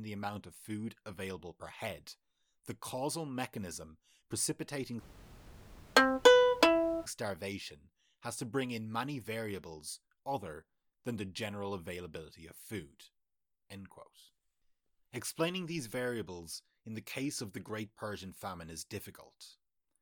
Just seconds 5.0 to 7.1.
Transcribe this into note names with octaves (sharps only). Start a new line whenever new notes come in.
C4
B4
E4